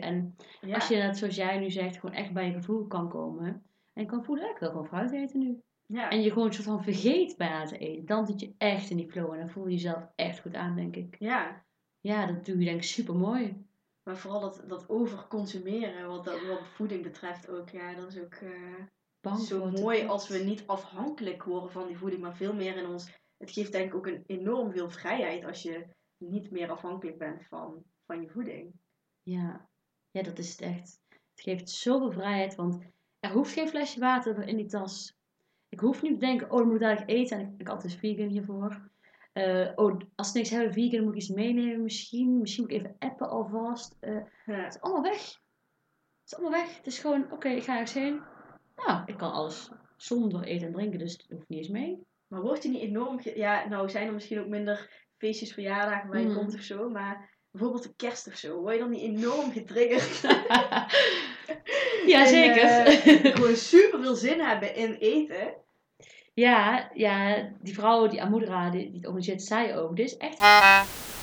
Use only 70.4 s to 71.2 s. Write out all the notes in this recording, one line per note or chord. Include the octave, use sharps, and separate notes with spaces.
G#3
G3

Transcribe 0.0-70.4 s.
En Ja. als je net zoals jij nu zegt, gewoon echt bij je gevoel kan komen. En kan voelen, ik wil gewoon fruit eten nu. Ja. En je gewoon een soort van vergeet bijna te eten. Dan zit je echt in die flow en dan voel je jezelf echt goed aan, denk ik. ja. Ja, dat doe je denk ik super mooi. Maar vooral dat, dat overconsumeren, wat, dat, wat voeding betreft ook, ja, dat is ook Bang zo mooi als we niet afhankelijk worden van die voeding, maar veel meer in ons. Het geeft denk ik ook een enorm veel vrijheid als je niet meer afhankelijk bent van, van je voeding. Ja. ja, dat is het echt. Het geeft zoveel vrijheid, want er hoeft geen flesje water in die tas. Ik hoef niet te denken, oh, dan moet ik dadelijk eten. En ik, ik altijd vegan hiervoor. Eh, oh, als we niks hebben vegan, moet ik iets meenemen misschien. Misschien moet ik even appen alvast. Eh, Ja. het is allemaal weg. Het is allemaal weg. Het is gewoon, oké, ik ga ergens heen. Nou, ik kan alles zonder eten en drinken, dus het hoeft niet eens mee. Maar wordt je niet enorm. ge- Ja, nou zijn er misschien ook minder feestjes, verjaardagen waar je Mhm. komt of zo, maar bijvoorbeeld de kerst of zo, word je dan niet enorm getriggerd? ja, En, zeker. eh, gewoon super veel zin hebben in eten. Ja, ja, die vrouw, die Amudra, die, die het organiseert, zei ook, dit is echt